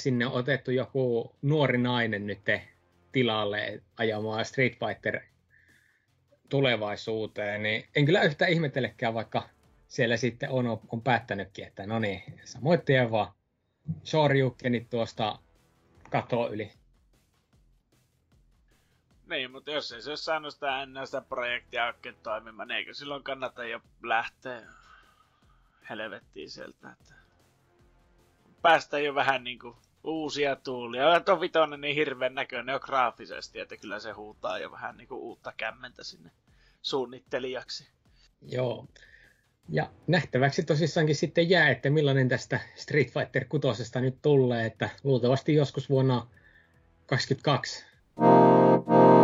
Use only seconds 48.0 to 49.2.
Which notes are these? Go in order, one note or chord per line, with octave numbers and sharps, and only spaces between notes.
C3 F3 A#3 D#4
C3 F3 A#3 D#4